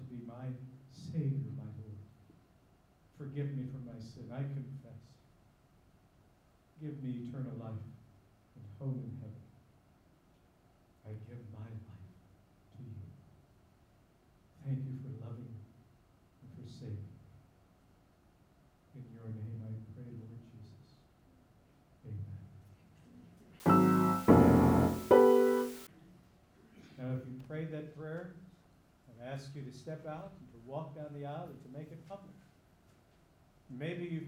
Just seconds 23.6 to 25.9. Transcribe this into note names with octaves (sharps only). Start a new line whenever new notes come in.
G#1 F#3 E6
F1 B1 A#3 C#4
B3 G4 A4 B4